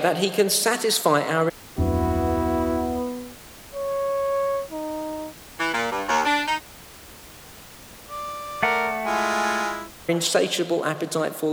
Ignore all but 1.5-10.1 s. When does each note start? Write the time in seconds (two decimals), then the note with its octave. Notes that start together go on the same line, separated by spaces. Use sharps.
1.78 D1 F2 B3 D4 E4 F#4
3.74 C#5
4.71 D#4
5.59 E3
5.74 A#2
5.91 G2
6.08 D#2
6.25 D4
6.47 D#4
8.08 D5
8.63 A3 A#4 F#5
9.06 G#3 E4 F4 G#5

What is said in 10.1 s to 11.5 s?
insatiable appetite for